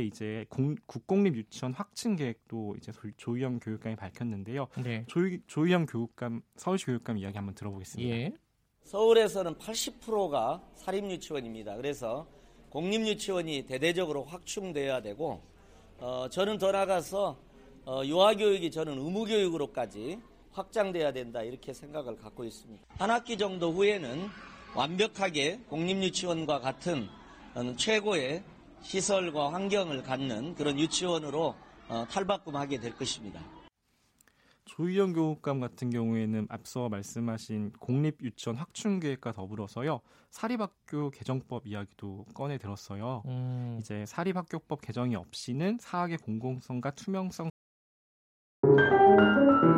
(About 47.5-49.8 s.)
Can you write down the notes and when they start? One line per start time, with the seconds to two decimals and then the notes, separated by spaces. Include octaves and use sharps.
48.63 C#3
48.78 G6
48.91 G4
49.06 G#2
49.18 F6
49.36 C#4
49.49 E6
49.63 E3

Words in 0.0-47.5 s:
이제 공- 국공립 유치원 확충 계획도 이제 조- 조희영 교육감이 밝혔는데요. 네. 조희, 조희영 교육감 서울시 교육감 이야기 한번 들어보겠습니다. 예. 서울에서는 80%가 사립유치원입니다. 그래서 공립유치원이 대대적으로 확충돼야 되고 어, 저는 더 나가서 어, 유아교육이 저는 의무교육으로까지 확장돼야 된다 이렇게 생각을 갖고 있습니다. 한 학기 정도 후에는 완벽하게 공립유치원과 같은 어, 최고의 시설과 환경을 갖는 그런 유치원으로 어, 탈바꿈하게 될 것입니다. 조희영 교육감 같은 경우에는 앞서 말씀하신 공립 유치원 확충 계획과 더불어서요. 사립학교 개정법 이야기도 꺼내 들었어요. 음. 이제 사립학교법 개정이 없이는 사학의 공공성과 투명성